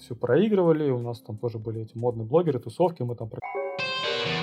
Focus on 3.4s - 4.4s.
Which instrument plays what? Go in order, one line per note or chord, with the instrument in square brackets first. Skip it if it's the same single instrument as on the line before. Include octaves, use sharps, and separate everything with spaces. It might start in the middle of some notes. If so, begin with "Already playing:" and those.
[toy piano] F#5 G5 B5
G4 C#5
[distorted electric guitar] C5
[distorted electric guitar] F#4 B4 [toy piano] G4 A#4 D5
[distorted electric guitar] E2